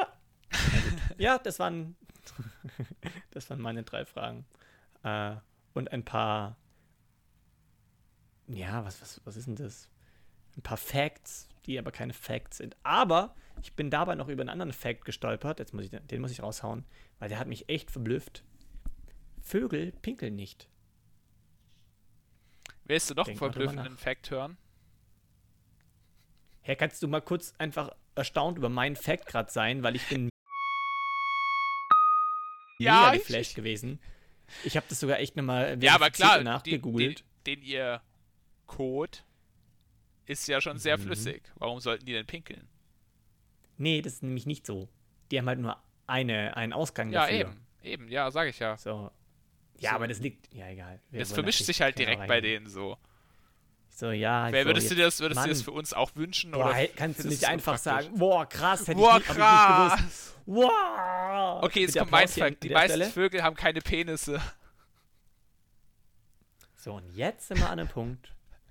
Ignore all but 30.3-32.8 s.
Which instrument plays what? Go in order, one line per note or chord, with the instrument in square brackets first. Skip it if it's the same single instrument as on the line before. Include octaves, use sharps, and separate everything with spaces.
[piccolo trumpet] C#6
[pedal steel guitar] D#6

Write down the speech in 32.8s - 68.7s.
ja, mega geflasht gewesen. Ich habe das sogar echt nochmal ja, aber klar, nachgegoogelt. Den, den, den, ihr Code ist ja schon sehr mhm. flüssig. Warum sollten die denn pinkeln? Nee, das ist nämlich nicht so. Die haben halt nur eine, einen Ausgang ja, dafür. Ja, eben. Eben, ja, sage ich ja. So. Ja, so. aber das liegt. Ja, egal. Es vermischt sich halt direkt bei denen so. So, ja. Wer, würdest so, du das, würdest du das für uns auch wünschen? Boah, oder kannst du nicht einfach sagen, boah, krass, hätte boah, ich, nicht, krass. Ich nicht gewusst. Wow. Okay, jetzt kommt mein Fakt. Die meisten Stelle. Vögel haben keine Penisse. So, und jetzt sind wir an einem Punkt.